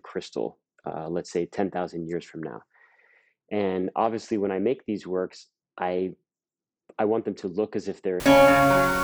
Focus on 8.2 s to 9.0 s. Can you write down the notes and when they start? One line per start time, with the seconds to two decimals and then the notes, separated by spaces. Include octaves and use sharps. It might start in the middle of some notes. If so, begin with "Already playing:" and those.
8.26 C#3 C#4
8.48 C#3
8.70 F#3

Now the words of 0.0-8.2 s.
crystal, uh, let's say 10,000 years from now. And obviously, when I make these works, I I want them to look as if they're